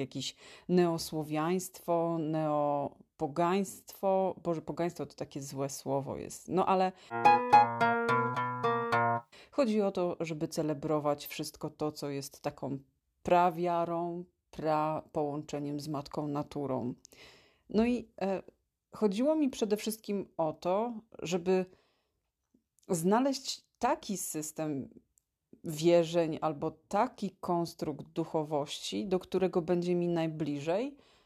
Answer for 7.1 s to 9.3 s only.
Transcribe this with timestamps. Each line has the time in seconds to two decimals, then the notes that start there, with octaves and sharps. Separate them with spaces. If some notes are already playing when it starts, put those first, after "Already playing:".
Already playing: A#2
7.25 B3 G#5
7.52 A#2 G#5
7.81 A#3
8.09 B2
8.36 B2
8.64 A#3
8.92 A#2